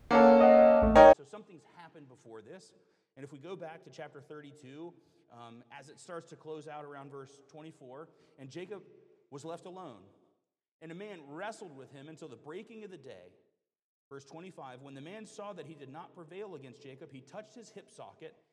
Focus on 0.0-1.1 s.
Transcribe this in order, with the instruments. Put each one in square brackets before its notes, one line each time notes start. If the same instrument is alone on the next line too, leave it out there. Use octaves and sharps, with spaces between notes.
[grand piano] A#3 C#4 A4 [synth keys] F#5
[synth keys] D#5 F#5
A1 A3
[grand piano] D#4 A#4 C#5 [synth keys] G5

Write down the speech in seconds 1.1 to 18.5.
So something's happened before this. And if we go back to chapter 32, um, as it starts to close out around verse 24, and Jacob was left alone. And a man wrestled with him until the breaking of the day. Verse 25 When the man saw that he did not prevail against Jacob, he touched his hip socket,